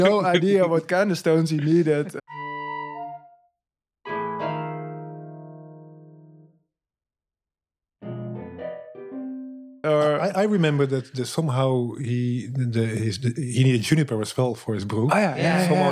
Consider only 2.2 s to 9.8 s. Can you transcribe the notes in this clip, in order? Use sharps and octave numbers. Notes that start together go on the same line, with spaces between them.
D3 A#5 B5
F5
A2 E3 G#4 B5
D#3 F3 D#4 A#4 E5 F5
B2 F3 G#3 D4
F2 B3 A4 A5
B4 D5 D#5 F#5
B3 G4
C4 D5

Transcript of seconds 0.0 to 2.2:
No idea what kind of stones he needed.